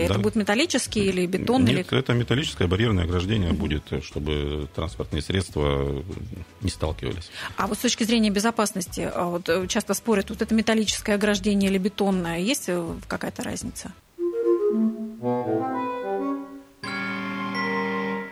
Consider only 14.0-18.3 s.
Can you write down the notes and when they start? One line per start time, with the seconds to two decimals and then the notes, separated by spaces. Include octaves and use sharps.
14.18 F4
14.32 A#4
14.44 F4
14.58 G#4
14.71 A3
15.21 B2
15.43 A2
15.59 C4
15.73 B4
16.03 G3
16.19 C#4
16.84 G3 C#4 C6 F6 G#6
17.55 A#4 B6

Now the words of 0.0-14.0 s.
Это будут металлические или бетонные? Нет, или... это металлическое барьерное ограждение угу. будет, чтобы транспортные средства не сталкивались. А вот с точки зрения безопасности, а вот э, часто спорят, вот это металлическое ограждение или бетонное, есть э, какая-то разница?